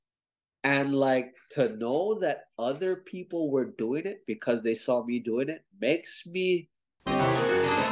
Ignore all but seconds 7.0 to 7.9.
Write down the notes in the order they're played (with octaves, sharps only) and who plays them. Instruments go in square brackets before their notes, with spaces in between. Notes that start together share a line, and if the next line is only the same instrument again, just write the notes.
[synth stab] G1 C4 D#5 [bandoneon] G4 C#5 C6
[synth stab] C3 D#3 E3 [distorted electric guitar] E4 F#5
[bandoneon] A#3 C4 A5 [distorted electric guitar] G#4 A#4 [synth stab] D#6 F#6
[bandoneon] F#2 [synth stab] F#4
[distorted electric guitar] D3 [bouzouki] A#3 D4 G#4 [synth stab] D#5 F#6
[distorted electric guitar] A3 [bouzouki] B3 [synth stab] C5 A#5 C6